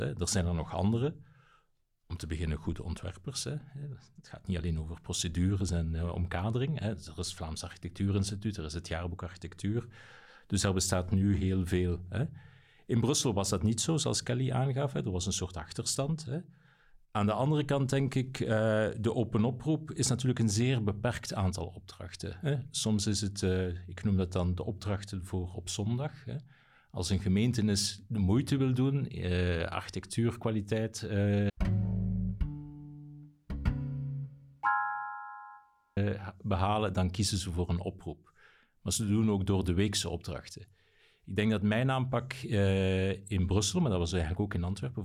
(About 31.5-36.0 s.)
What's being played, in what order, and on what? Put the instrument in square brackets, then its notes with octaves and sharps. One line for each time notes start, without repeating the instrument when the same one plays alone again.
[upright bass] G#1 F#3
D3
C#2
C#3 B3
[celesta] G#5 A#5 C6 E6 F6 G#6